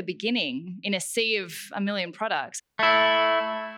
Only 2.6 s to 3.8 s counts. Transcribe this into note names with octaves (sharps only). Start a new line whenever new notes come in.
A3 E4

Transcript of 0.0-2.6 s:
beginning in a sea of a million products